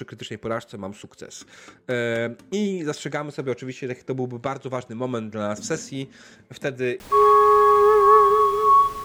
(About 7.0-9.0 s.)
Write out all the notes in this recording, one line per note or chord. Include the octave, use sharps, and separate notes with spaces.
G#4 C#6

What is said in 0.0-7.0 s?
krytycznej porażce mam sukces. E, I zastrzegamy sobie oczywiście, że to byłby bardzo ważny moment dla nas w sesji. Wtedy